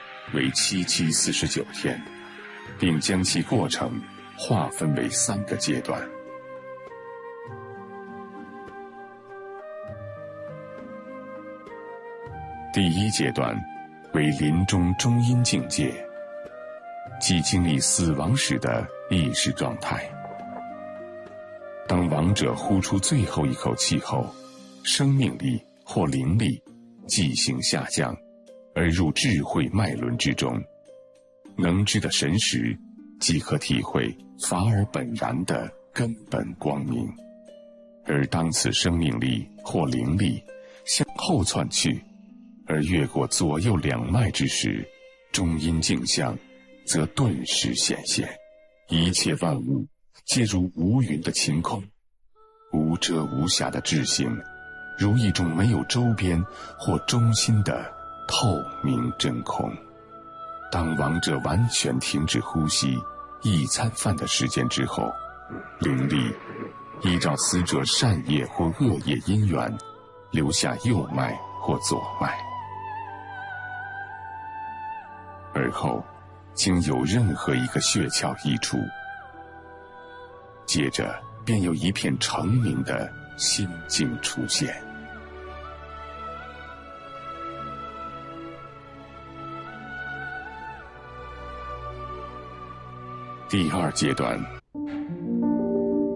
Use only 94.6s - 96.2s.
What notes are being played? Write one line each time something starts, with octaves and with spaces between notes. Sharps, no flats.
D4
D4
F3
A#3
D4
G4
G4
D4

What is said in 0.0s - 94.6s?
为七七四十九天，并将其过程划分为三个阶段。第一阶段为临终中阴境界，即经历死亡时的意识状态。当亡者呼出最后一口气后，生命力。或灵力，记性下降，而入智慧脉轮之中，能知的神识，即可体会法尔本然的根本光明。而当此生命力或灵力向后窜去，而越过左右两脉之时，中阴镜像，则顿时显现，一切万物皆如无云的晴空，无遮无瑕的智性。如一种没有周边或中心的透明真空。当亡者完全停止呼吸一餐饭的时间之后，灵力依照死者善业或恶业因缘，留下右脉或左脉，而后经有任何一个穴窍溢出，接着便有一片澄明的心境出现。第二阶段